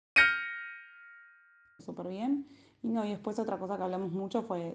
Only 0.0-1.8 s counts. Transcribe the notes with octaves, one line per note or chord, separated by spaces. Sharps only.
F6 G6 A#6 C#7 D#7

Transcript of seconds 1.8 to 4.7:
súper bien. Y no, y después otra cosa que hablamos mucho fue